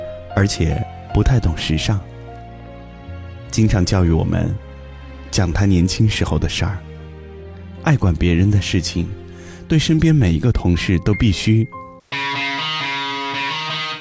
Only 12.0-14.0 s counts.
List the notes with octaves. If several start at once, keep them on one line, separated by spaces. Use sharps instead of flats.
C#3
C#3
D#3
C#3
C#3
D#3
D#3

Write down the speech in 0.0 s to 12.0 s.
而且不太懂时尚，经常教育我们，讲她年轻时候的事儿，爱管别人的事情，对身边每一个同事都必须